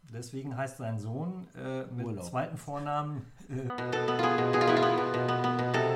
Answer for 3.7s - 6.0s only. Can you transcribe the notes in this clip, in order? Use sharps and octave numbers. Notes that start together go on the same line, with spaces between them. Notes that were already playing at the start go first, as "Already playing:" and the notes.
Already playing: B3
B2
B2 A4
B3
B3 F4 G#4
B2
B2 G#4
F4
B3 E4
F4
B3
B2
B2
B3
B3
B2
C3 A4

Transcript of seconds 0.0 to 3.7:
Deswegen heißt sein Sohn äh, mit Urlaub. zweiten Vornamen äh,